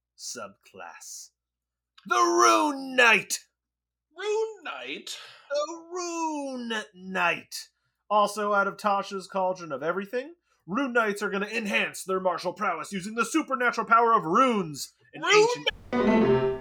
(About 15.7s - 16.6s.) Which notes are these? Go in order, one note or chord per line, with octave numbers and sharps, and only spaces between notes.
B3
G#3
A3
F3
C3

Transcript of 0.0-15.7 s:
subclass. The Rune Knight. Rune Knight. The Rune Knight. Also out of Tasha's Cauldron of Everything, Rune Knights are going to enhance their martial prowess using the supernatural power of runes. Rune